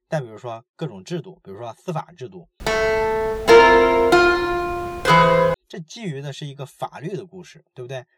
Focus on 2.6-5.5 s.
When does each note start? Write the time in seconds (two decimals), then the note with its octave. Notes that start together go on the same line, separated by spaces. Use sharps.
2.66 A3
3.48 C4 E4 F4 A#4
4.12 F4
5.05 E3 G#4 B4 C5